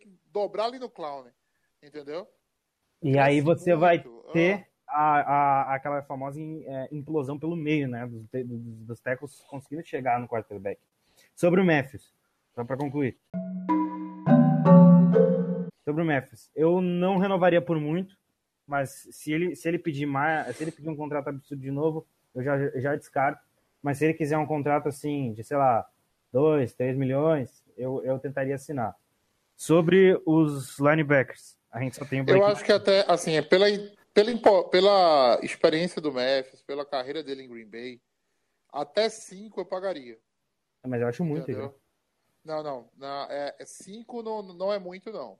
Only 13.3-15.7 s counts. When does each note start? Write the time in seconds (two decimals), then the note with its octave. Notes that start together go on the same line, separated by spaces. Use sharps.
13.34 F#3
13.69 D#4 B5
14.26 D#3 F#3 G#3 A#3 B3 D5
14.65 F3 G#3 G4 C#5 A5
15.12 F#3 A4 A#4 C5